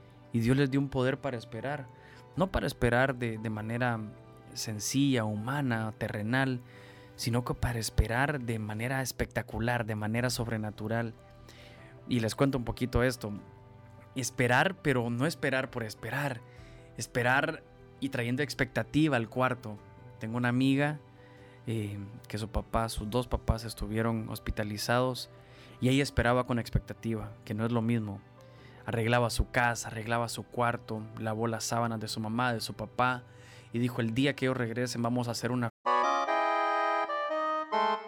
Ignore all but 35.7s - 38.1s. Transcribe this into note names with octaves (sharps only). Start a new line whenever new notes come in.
B3 F#4 C#5 D5 G#5 B5
C#4 F4 D#5 D6
E4 G#4 D#5 G5
D5
D#4 D#5
G#3 A3 A4 C6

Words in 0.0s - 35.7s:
y Dios les dio un poder para esperar. No para esperar de, de manera sencilla, humana, terrenal, sino que para esperar de manera espectacular, de manera sobrenatural. Y les cuento un poquito esto. Esperar, pero no esperar por esperar. Esperar y trayendo expectativa al cuarto. Tengo una amiga eh, que su papá, sus dos papás estuvieron hospitalizados y ella esperaba con expectativa, que no es lo mismo. Arreglaba su casa, arreglaba su cuarto, lavó las sábanas de su mamá, de su papá y dijo, el día que ellos regresen vamos a hacer una